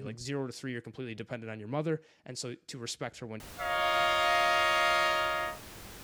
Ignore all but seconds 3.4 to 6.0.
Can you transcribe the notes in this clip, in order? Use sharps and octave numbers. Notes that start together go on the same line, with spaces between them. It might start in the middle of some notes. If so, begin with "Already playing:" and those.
F4 A#4 C#5 D#5 F5